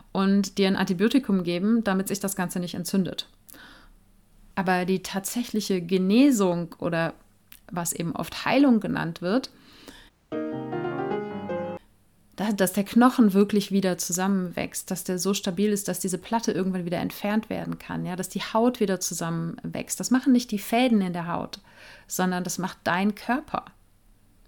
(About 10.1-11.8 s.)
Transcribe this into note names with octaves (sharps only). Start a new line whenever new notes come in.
A#3 D#4
C3
D#3 F4
F4
C#4
G4
G#3 G#4
G2
F3 C5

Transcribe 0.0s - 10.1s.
und dir ein Antibiotikum geben, damit sich das Ganze nicht entzündet. Aber die tatsächliche Genesung oder was eben oft Heilung genannt wird,